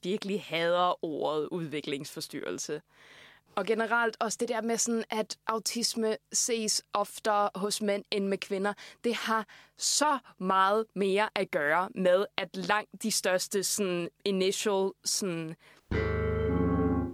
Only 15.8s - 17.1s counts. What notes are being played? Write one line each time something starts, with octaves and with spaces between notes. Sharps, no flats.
D#2 G#2 A4
F2 C4 C#4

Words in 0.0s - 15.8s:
virkelig hader ordet udviklingsforstyrrelse. Og generelt også det der med sådan, at autisme ses oftere hos mænd end med kvinder. Det har så meget mere at gøre med, at langt de største sådan, initial sådan,